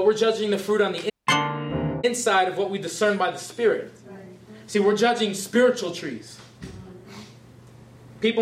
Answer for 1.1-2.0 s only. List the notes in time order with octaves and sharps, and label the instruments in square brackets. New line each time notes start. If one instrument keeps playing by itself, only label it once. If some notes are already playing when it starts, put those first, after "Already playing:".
[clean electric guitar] D3 A#3 [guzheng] D4 F#5 A5 [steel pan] C6
[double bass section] D#2 C3 E3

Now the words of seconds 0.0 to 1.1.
we're judging the fruit on the